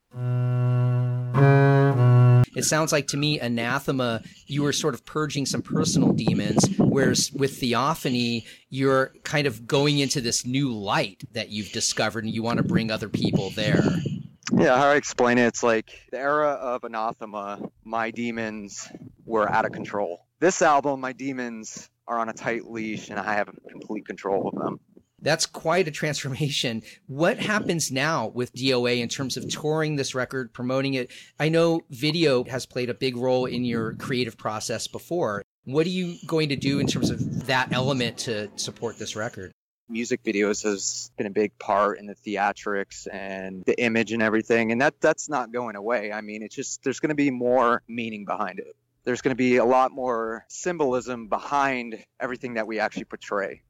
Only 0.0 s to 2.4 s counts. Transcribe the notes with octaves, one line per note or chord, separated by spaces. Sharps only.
B2
C#3
B2